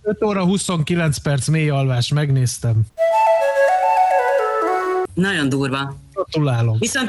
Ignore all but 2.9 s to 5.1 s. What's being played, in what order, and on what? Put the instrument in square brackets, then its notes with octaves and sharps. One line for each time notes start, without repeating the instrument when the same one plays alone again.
[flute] E5
A5
E5
C#5
C#5
F#5
A5
F#5
C#5
B4
C#5
A4
E4
F#4